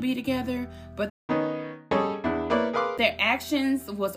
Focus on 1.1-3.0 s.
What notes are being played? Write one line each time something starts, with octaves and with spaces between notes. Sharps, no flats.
D#3 B3 C#4 D#4
G3 C#4 G#4 A4 C#5 D#5
E2 D4 E4
A#3 B3 E4 B4 C#5 D5
G#4 A#4 B4 F5 C6 D6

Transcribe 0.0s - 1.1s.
be together." But